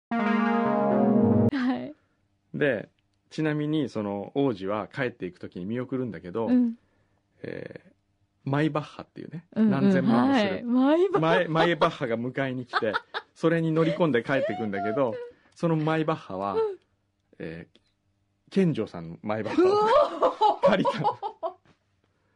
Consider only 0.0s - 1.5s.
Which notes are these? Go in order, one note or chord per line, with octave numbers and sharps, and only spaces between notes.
A#3
G#3
A#3
G#3
A#3
G#3
C#3
B2
G#2
A#2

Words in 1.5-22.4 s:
はい。で、ちなみにその王子は帰っていく時に見送るんだけど、うん。えーマイバッハっていうね、うん何千万もするはい。マイバマイ、マイバッハが迎えに来て、それに乗り込んで帰ってくんだけど、そのマイバッハは、えー、健丈さんのマイバッハを借りたの。